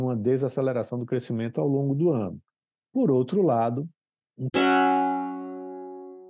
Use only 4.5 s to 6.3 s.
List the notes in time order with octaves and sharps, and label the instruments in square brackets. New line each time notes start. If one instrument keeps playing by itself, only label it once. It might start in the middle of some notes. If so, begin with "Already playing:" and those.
[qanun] F#3 C#4 E5 F#5